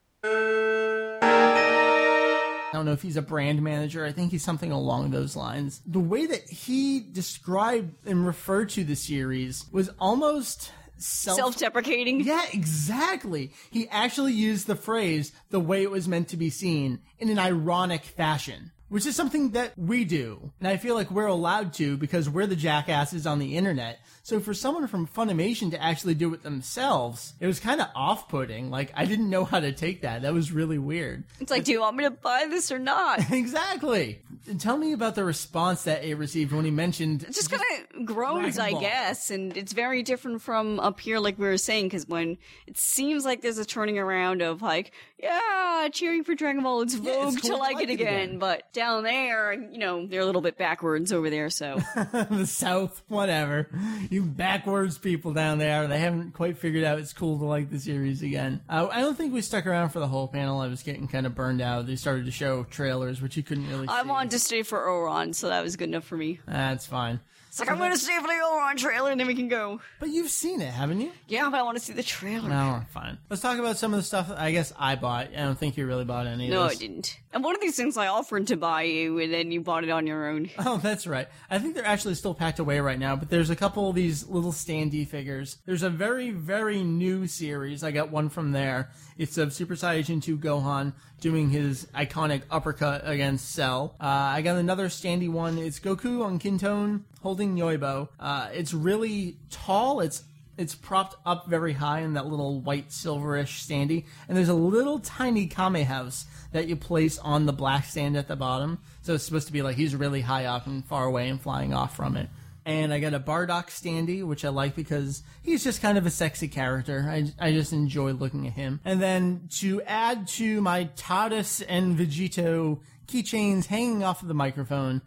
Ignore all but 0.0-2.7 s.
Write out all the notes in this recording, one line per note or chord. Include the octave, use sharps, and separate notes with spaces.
A3
D#3 A#3 G#4 D5 A5 A#5 E6 A6
D#4 A#4 A#6 D#7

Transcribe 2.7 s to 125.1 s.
I don't know if he's a brand manager. I think he's something along those lines. The way that he described and referred to the series was almost self Self-deprecating. yeah, exactly. He actually used the phrase the way it was meant to be seen in an ironic fashion, which is something that we do. And I feel like we're allowed to because we're the jackasses on the internet. So for someone from Funimation to actually do it themselves, it was kind of off-putting. Like I didn't know how to take that. That was really weird. It's like, do you want me to buy this or not? exactly. And tell me about the response that it received when he mentioned It just kind of groans, I guess, and it's very different from up here, like we were saying, because when it seems like there's a turning around of like, yeah, cheering for Dragon Ball, it's Yeah, it's vogue cool to like it again. again. But down there, you know, they're a little bit backwards over there, so the South, whatever. You backwards people down there, they haven't quite figured out it's cool to like the series again. Uh, I don't think we stuck around for the whole panel. I was getting kind of burned out. They started to show trailers, which you couldn't really I see. wanted to stay for Ouran, so that was good enough for me. That's fine. It's like I'm going to see if for the on trailer, and then we can go. But you've seen it, haven't you? Yeah, but I want to see the trailer. No, fine. Let's talk about some of the stuff I guess I bought. I don't think you really bought any No, of I this. didn't. And one of these things I offered to buy you, and then you bought it on your own. Oh, that's right. I think they're actually still packed away right now, but there's a couple of these little standee figures. There's a very, very new series. I got one from there. It's of Super Saiyan 2 Gohan doing his iconic uppercut against Cell. Uh, I got another standee one. It's Goku on Kinto'un holding Nyoibo. Uh, it's really tall. It's it's propped up very high in that little white silverish standee, and there's a little tiny Kame house that you place on the black stand at the bottom. So it's supposed to be like he's really high up and far away and flying off from it. And I got a Bardock standee, which I like because he's just kind of a sexy character. I, I just enjoy looking at him. And then to add to my Tadas and Vegito keychains hanging off of the microphone,